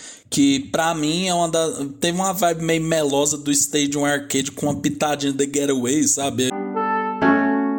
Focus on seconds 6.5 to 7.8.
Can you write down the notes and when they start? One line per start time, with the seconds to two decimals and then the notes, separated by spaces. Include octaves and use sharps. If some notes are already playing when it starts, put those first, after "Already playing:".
Already playing: G3 B3 D4
6.75 A4
7.22 A3 C#4 F#4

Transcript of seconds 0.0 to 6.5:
Que pra mim é uma da. Teve uma vibe meio melosa do Stadium Arcade com uma pitadinha de Getaway, sabe?